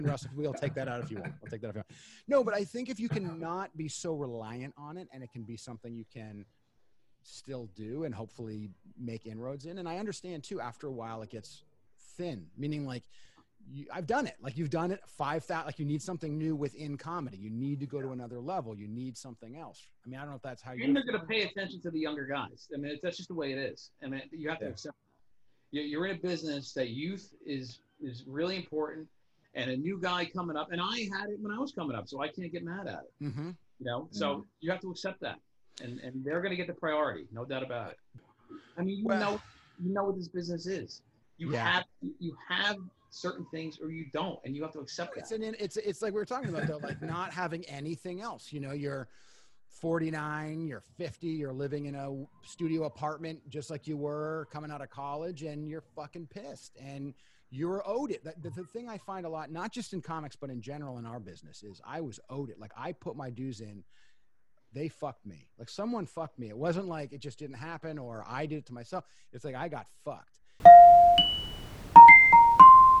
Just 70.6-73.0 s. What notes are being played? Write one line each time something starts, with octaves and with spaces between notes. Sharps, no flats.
F5
F#7
A#5
C7
A#5
C6